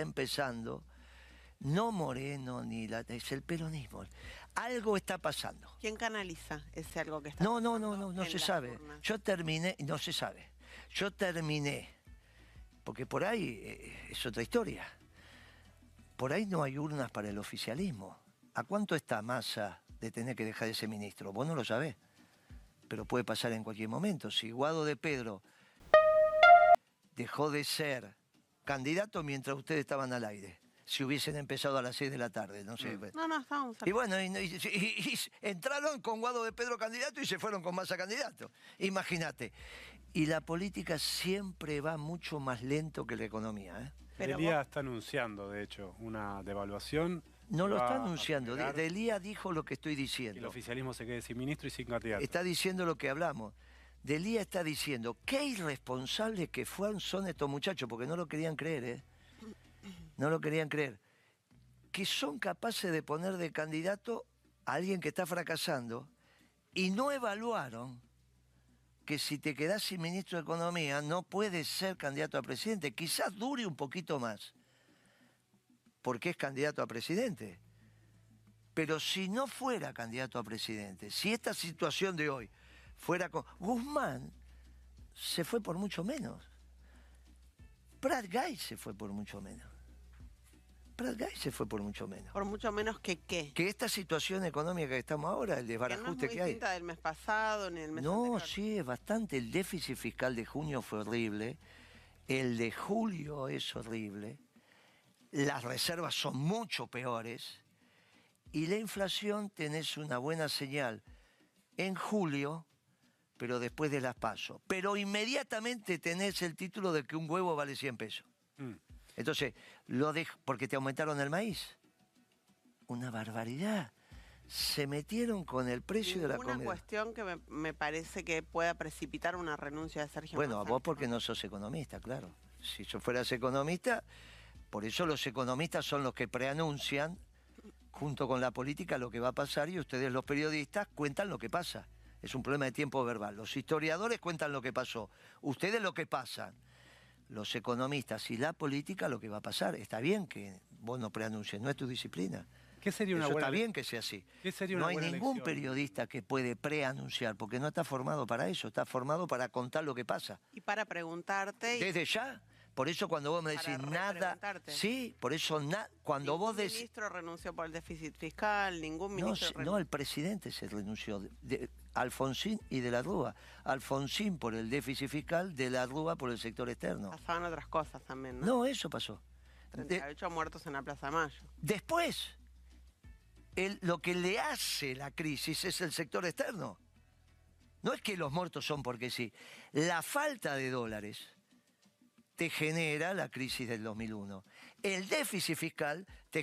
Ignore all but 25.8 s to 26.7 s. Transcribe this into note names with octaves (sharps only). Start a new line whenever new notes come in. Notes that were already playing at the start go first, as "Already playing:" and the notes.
D#5
F5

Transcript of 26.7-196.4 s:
dejó de ser candidato mientras ustedes estaban al aire, si hubiesen empezado a las 6 de la tarde, no sé. No, no, estábamos... Y bueno, y, y- y- y entraron con Guado de Pedro candidato y se fueron con Massa candidato. Imagínate. Y la política siempre va mucho más lento que la economía. ¿eh? Pero Delía vos- está anunciando, de hecho, una devaluación. No lo está anunciando. Delía dijo lo que estoy que el diciendo. oficialismo se quede sin ministro y sin candidato. Está diciendo lo que hablamos. Delía está diciendo qué irresponsables que fueron son estos muchachos, porque no lo querían creer, ¿eh? No lo querían creer. Que son capaces de poner de candidato a alguien que está fracasando y no evaluaron que si te quedás sin ministro de Economía no puedes ser candidato a presidente. Quizás dure un poquito más, porque es candidato a presidente. Pero si no fuera candidato a presidente, si esta situación de hoy fuera con... Guzmán se fue por mucho menos. Brad Guy se fue por mucho menos. Brad Guy se fue por mucho menos. Por mucho menos que qué. Que esta situación económica que estamos ahora, el Que no es desbarajuste muy que hay... del mes pasado ni el mes No, anterior. sí, es bastante. El déficit fiscal de junio fue horrible. El de julio es horrible. Las reservas son mucho peores. Y la inflación tenés una buena señal en julio, pero después de las pasos. Pero inmediatamente tenés el título de que un huevo vale 100 pesos. Mm. Entonces, lo dejo porque te aumentaron el maíz. Una barbaridad. Se metieron con el precio de la Una comida. cuestión que me, me parece que pueda precipitar una renuncia de Sergio Bueno, a vos porque no sos economista, claro. Si yo fueras economista, por eso los economistas son los que preanuncian, junto con la política, lo que va a pasar y ustedes los periodistas cuentan lo que pasa. Es un problema de tiempo verbal. Los historiadores cuentan lo que pasó. Ustedes lo que pasan. Los economistas y la política lo que va a pasar. Está bien que vos no preanuncies, no es tu disciplina. ¿Qué sería una Eso buena está bien que sea así. ¿Qué sería no una hay buena ningún elección? periodista que puede preanunciar, porque no está formado para eso, está formado para contar lo que pasa. Y para preguntarte... y Desde ya. Por eso cuando vos me decís nada, sí, por eso na- cuando ningún vos decís ministro renunció por el déficit fiscal, ningún ministro... no, el presidente se renunció, de- de- Alfonsín y de la Rúa. Alfonsín por el déficit fiscal, de la Rúa por el sector externo. Pasaban otras cosas también, ¿no? No, eso pasó. De- 38 muertos en la Plaza de Mayo. después, el- lo que le hace la crisis es el sector externo. No es que los muertos son porque sí. La falta de dólares te genera la crisis del 2001. El déficit fiscal te